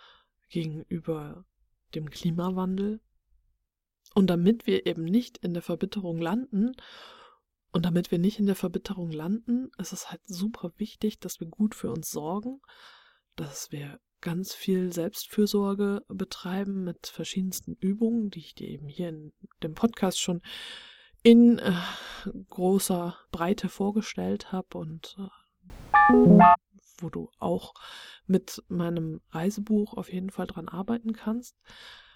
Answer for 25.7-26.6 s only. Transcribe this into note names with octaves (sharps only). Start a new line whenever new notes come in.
G#5 D6 A6
B3 G#4
F3 G#3
F5 A5 C#6 D#6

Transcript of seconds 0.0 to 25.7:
gegenüber dem Klimawandel. Und damit wir eben nicht in der Verbitterung landen, und damit wir nicht in der Verbitterung landen, ist es halt super wichtig, dass wir gut für uns sorgen, dass wir ganz viel Selbstfürsorge betreiben mit verschiedensten Übungen, die ich dir eben hier in dem Podcast schon in äh, großer Breite vorgestellt habe und äh,